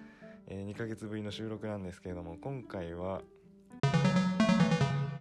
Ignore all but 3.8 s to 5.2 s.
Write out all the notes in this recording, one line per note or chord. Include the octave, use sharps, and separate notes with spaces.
C#3
E3
F#3
F#3
A3
F#3
E3
E3
C#3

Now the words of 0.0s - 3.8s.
え2ヶ月ぶりの収録なんですけれども今回は